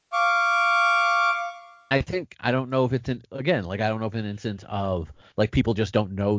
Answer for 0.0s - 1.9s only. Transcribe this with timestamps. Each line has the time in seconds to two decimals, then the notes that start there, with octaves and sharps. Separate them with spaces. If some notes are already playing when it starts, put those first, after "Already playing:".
0.13 F5 C#6 D6